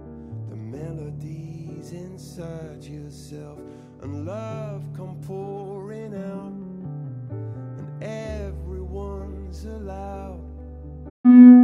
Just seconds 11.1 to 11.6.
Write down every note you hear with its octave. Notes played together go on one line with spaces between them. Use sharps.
B3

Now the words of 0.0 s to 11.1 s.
melodies inside yourself and love come pouring out and everyone's allowed